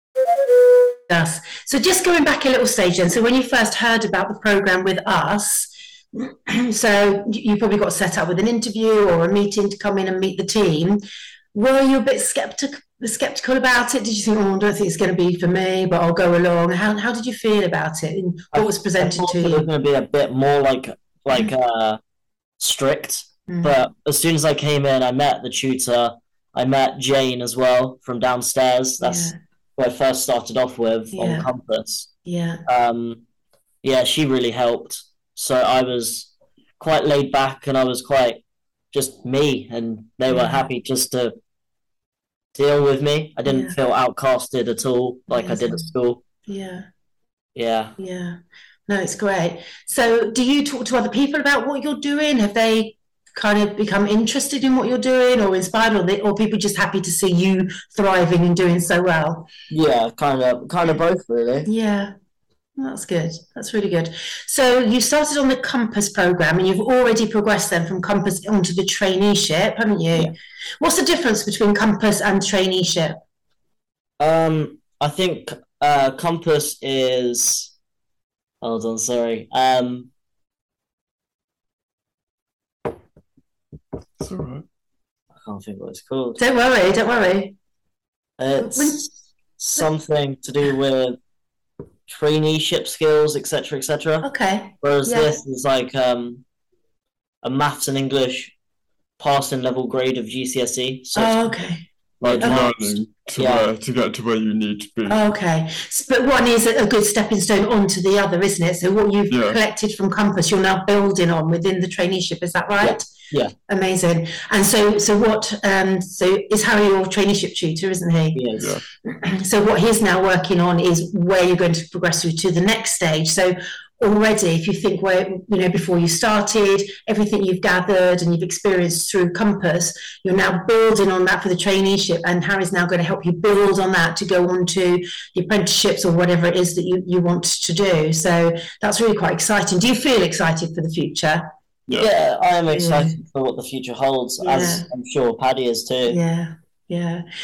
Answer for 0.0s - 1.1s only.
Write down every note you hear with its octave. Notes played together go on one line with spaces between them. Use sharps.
C5
F5
C#5
B4